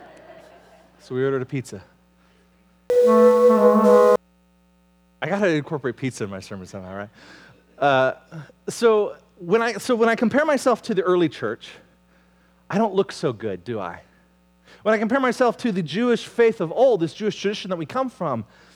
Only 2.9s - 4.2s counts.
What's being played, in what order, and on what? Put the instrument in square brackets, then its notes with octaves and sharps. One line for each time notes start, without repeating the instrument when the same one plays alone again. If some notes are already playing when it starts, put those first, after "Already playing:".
Already playing: [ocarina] B4
[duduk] A3
A3
G#3
A3
[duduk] G#3 [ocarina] B4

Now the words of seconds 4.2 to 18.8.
I got to incorporate pizza in my sermon somehow, right? Uh, so, when I, so when I compare myself to the early church, I don't look so good, do I? When I compare myself to the Jewish faith of old, this Jewish tradition that we come from,